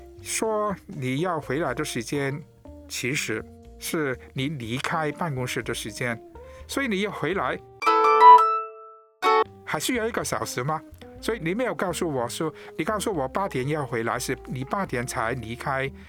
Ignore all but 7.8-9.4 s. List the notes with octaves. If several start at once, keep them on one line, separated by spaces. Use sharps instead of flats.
D6
B3 E4 A4 E6
D6
B5
E6
C#4 F#4 A4 F#5